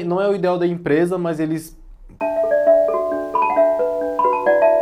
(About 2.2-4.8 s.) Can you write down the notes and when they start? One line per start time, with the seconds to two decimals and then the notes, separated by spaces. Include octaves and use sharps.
2.21 D4 E5 A5
2.36 E5
2.44 A4
2.51 D5
2.67 D4 E5
2.88 A4
2.94 F#4
3.11 D4
3.34 A4 B5
3.42 A5
3.50 F#5
3.56 D4 E5
3.79 B4
4.01 D4
4.19 B5
4.24 F#4 B4
4.33 A5
4.46 E4 D5 F#5
4.62 E5 A5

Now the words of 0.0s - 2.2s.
é- não é o ideal da empresa, mas eles,